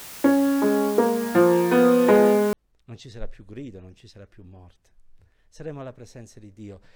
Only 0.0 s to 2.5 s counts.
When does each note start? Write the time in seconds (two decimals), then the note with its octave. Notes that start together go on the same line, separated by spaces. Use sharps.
0.24 C#4
0.62 G#3
0.98 A#3
1.35 F3
1.71 B3
2.08 G#3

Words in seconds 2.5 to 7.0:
non ci sarà più grido, non ci sarà più morte. Saremo alla presenza di Dio